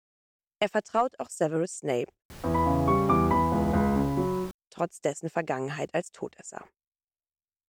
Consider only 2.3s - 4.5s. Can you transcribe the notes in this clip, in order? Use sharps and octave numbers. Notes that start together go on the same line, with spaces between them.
E2
B5
C#3
G3 C#6
E2 D6
E2 B5
C#2
C#2
C#3
F#3